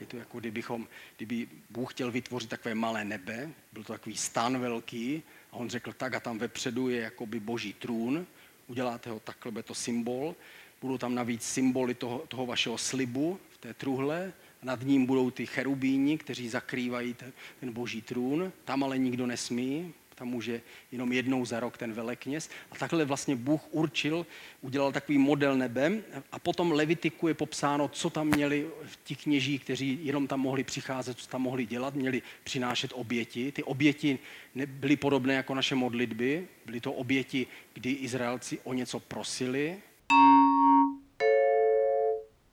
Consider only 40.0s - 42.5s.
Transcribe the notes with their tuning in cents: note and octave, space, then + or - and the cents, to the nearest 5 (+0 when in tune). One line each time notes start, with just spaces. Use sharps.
C#4 +0 A#5 +0 C#6 +0
A4 +0 C#5 -15 F5 +0